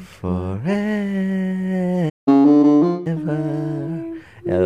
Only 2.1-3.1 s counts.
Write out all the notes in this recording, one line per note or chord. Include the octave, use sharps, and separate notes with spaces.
C#3
D3
D3
F3